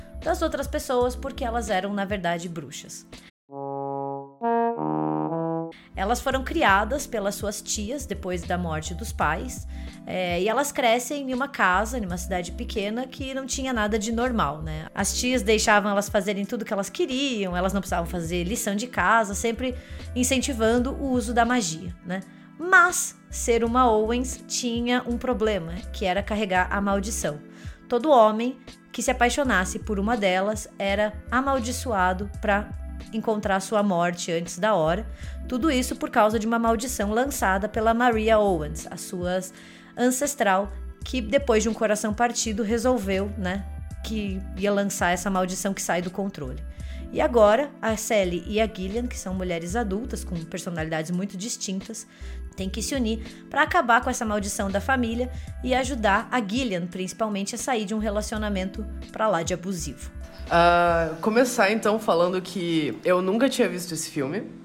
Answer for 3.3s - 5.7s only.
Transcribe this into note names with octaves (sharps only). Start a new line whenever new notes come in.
C#3
A#3
D#2
E3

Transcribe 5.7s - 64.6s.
Elas foram criadas pelas suas tias depois da morte dos pais, é, e elas crescem em uma casa, em uma cidade pequena, que não tinha nada de normal, né? As tias deixavam elas fazerem tudo que elas queriam, elas não precisavam fazer lição de casa, sempre incentivando o uso da magia, né? Mas ser uma Owens tinha um problema, que era carregar a maldição. Todo homem que se apaixonasse por uma delas era amaldiçoado para encontrar sua morte antes da hora. Tudo isso por causa de uma maldição lançada pela Maria Owens, a sua ancestral, que depois de um coração partido resolveu, né, que ia lançar essa maldição que sai do controle. E agora, a Sally e a Gillian, que são mulheres adultas com personalidades muito distintas, têm que se unir para acabar com essa maldição da família e ajudar a Gillian, principalmente, a sair de um relacionamento pra lá de abusivo. Ah, começar então falando que eu nunca tinha visto esse filme.